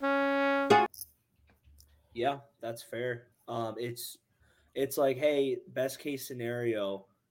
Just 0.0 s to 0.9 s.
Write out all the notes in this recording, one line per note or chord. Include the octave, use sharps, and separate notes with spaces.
C#4
F4 F#4 G#4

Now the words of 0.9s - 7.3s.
Yeah, that's fair. Um, it's it's like, hey, best case scenario,